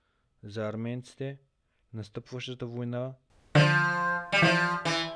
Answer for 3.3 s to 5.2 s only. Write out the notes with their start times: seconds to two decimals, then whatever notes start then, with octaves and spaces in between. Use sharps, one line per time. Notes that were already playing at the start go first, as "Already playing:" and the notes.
3.55 D3 F3
4.32 G3
4.42 E3 F3
4.85 E3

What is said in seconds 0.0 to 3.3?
За арменците настъпващата война